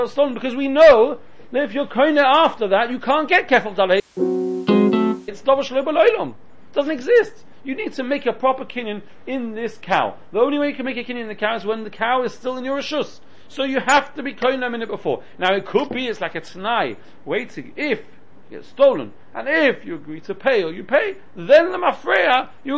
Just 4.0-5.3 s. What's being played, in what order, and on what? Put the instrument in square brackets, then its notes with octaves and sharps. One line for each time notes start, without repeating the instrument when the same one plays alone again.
[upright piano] F#3 C4 F#4
[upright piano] F#3 C4 F#4 [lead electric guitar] G#3
[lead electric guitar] A3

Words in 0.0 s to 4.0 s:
got stolen because we know that if you're koina after that, you can't get kefal dalay.